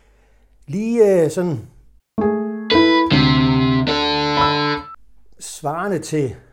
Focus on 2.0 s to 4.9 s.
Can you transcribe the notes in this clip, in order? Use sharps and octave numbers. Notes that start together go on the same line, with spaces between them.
A3 G#4
E4 A4 B4
D2 C3
D4 A4
B5 E6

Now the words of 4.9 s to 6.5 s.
svarende til